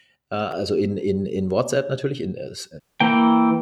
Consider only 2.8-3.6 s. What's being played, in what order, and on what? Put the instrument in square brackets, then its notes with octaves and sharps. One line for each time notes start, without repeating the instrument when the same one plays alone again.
[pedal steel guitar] E3 A#3 G5